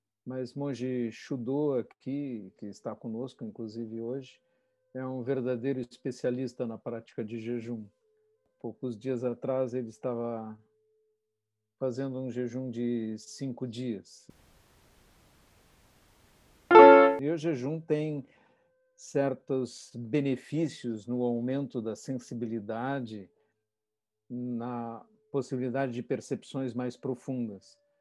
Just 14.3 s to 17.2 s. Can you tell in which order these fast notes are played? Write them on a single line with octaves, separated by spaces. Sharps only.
F4 A4 C#4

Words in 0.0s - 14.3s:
Mas monge Shudo aqui, que está conosco, inclusive hoje, é um verdadeiro especialista na prática de jejum. Poucos dias atrás ele estava fazendo um jejum de cinco dias.